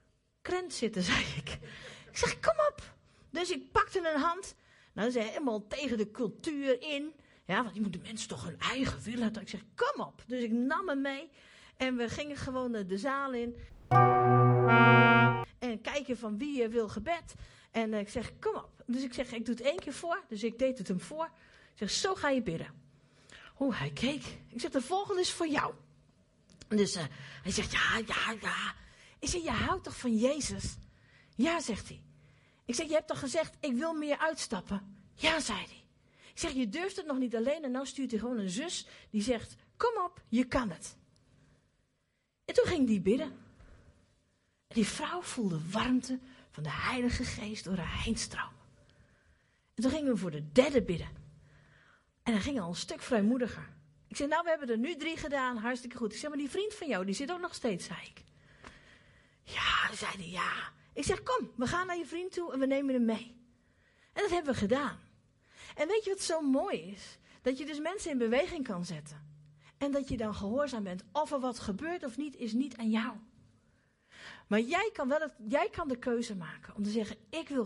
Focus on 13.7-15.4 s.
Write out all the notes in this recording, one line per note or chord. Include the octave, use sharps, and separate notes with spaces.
B2 F#4 G4
A#3